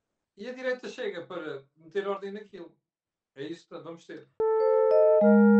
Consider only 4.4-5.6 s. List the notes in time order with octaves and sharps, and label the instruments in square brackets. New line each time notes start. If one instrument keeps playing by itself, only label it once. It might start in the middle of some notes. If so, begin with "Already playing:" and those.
Already playing: [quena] A4
[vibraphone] C5
D#5
[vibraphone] G#3 [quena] A#4